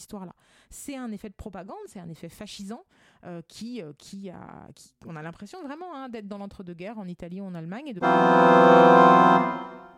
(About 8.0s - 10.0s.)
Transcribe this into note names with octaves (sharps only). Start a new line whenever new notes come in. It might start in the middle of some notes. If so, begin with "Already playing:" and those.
E3 F#3 B3 C4 F4 C5